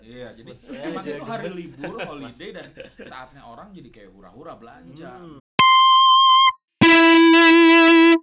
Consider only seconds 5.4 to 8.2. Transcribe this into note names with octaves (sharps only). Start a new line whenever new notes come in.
C6
E4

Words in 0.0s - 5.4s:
iya jadi emang aja, itu hari libur holiday dan saatnya orang jadi kayak hura-hura belanja Hmm.